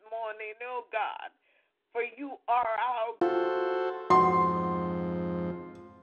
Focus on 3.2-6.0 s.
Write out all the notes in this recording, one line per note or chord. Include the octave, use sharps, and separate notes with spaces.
F4 F#4 A4 C5
F2 G#2 F3 F#4 C6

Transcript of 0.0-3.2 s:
morning, oh God. For you are our